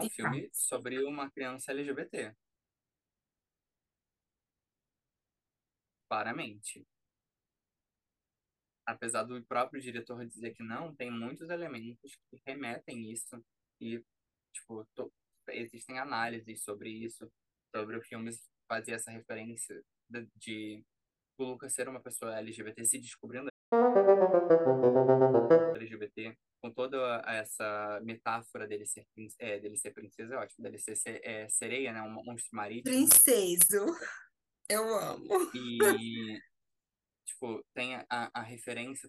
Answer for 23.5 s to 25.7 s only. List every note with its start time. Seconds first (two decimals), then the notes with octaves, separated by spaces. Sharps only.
23.72 A#3
23.82 B3
23.95 G3
24.07 G3
24.20 F#3
24.33 F3
24.49 E3
24.66 C3
24.83 B2
24.95 C3
25.08 C3
25.20 C3
25.33 A#2
25.50 E3